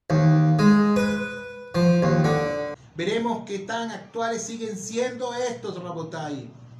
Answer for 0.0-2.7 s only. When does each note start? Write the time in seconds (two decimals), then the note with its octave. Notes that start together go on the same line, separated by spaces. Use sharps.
0.10 D#2
0.59 G#3
0.96 B4
1.75 F3
2.03 D#2
2.24 D3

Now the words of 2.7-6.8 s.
veremos que tan actuales siguen siendo estos Rabotai.